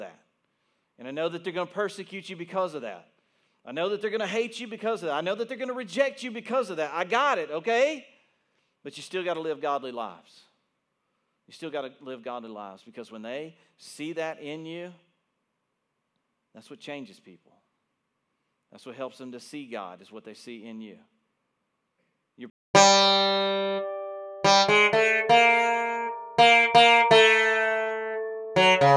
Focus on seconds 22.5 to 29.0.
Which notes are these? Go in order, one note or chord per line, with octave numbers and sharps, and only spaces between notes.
G3
G3
G#3
A3
A#3
A#3
A#3
A3
F#3
C#3